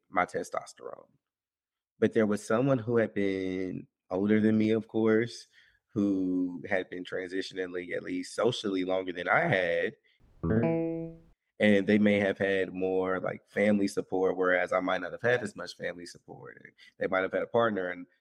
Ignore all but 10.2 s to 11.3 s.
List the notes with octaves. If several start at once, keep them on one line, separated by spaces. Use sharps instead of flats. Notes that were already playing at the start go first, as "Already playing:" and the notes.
E2
A2
A#2
E3